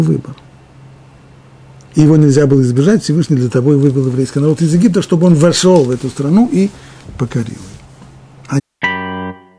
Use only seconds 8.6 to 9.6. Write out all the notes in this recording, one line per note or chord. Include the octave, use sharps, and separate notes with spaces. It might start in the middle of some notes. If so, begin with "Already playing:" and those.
F#2 G4 B5